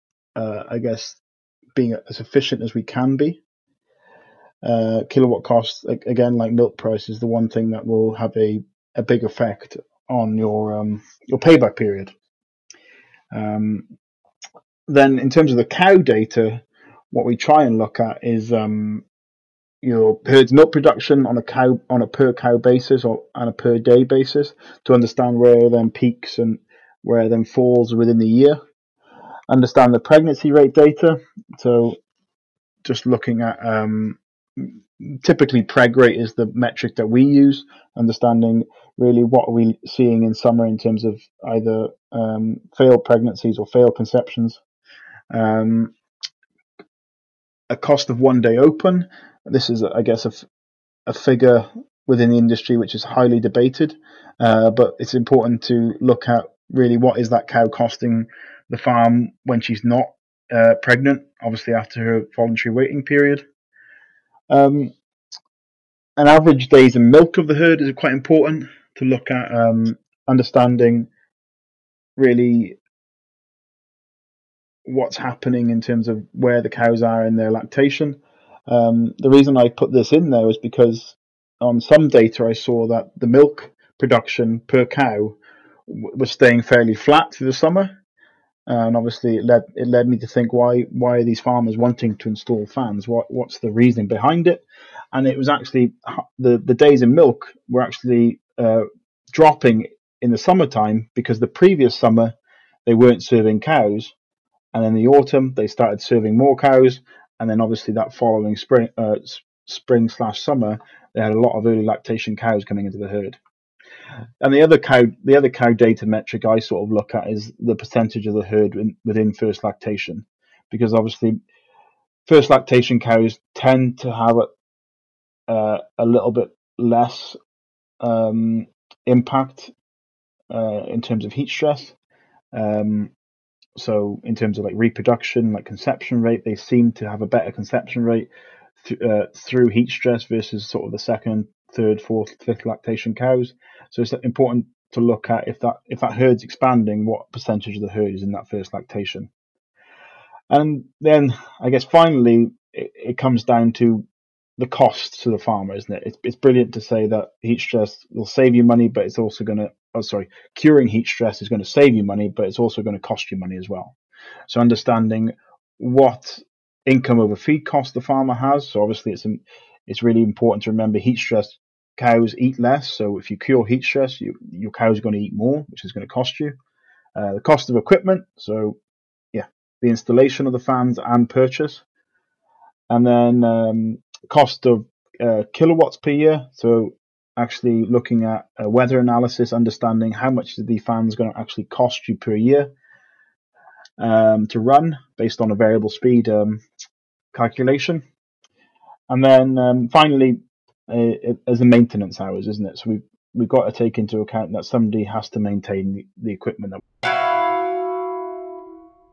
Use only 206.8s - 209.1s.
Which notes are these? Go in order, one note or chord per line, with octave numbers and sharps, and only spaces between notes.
E4 F#4 F5